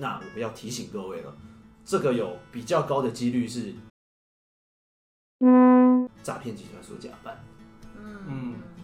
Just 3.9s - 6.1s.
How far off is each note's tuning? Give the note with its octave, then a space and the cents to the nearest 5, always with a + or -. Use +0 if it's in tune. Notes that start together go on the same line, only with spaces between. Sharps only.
B3 +35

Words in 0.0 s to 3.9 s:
那我们要提醒各位了，这个有比较高的几率是